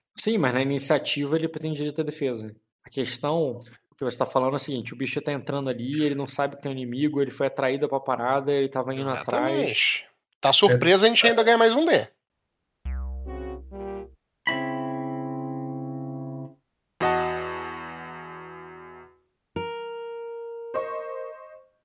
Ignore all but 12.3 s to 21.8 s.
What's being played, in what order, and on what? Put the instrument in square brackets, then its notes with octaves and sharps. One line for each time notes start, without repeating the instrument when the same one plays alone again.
[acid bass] C2
[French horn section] C#3 C4 F#4
A#2 G3 G4
[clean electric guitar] C#3 C4 E4 B5
[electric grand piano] E2 F#4 D#5 F#5 A5
[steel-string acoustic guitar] A#4
[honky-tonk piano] C5 D#5 C#6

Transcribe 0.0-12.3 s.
Sim, mas na iniciativa ele pretende direito à defesa. A questão que você está falando é o seguinte: o bicho tá entrando ali, ele não sabe que tem um inimigo, ele foi atraído pra parada, ele tava indo atrás. Exatamente. Tá surpreso, a gente ainda ganha mais um D.